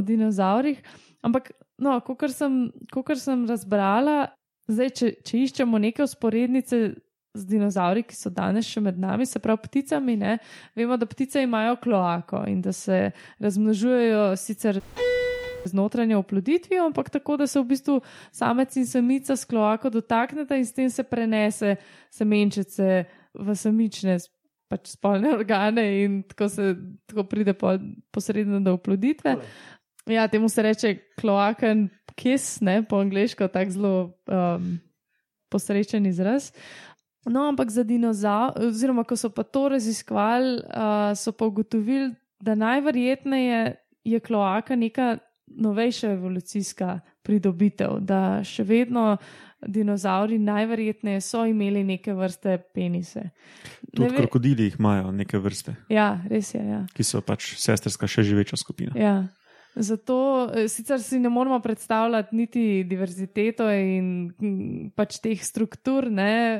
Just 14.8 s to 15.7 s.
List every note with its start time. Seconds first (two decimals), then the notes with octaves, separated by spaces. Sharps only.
14.96 B4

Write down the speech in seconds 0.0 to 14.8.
o dinozaurih. Ampak, no, kot sem, kakor sem razbrala, zdaj, če, če iščemo neke usporednice z dinozauri, ki so danes še med nami, se pravi pticami, ne, vemo, da ptice imajo kloako in da se razmnožujejo sicer